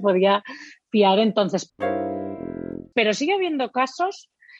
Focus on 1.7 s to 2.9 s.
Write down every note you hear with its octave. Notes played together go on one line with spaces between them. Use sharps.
G2 D#4 E4 A#4 C5 C#5 F5
F1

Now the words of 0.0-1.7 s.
podía fiar entonces.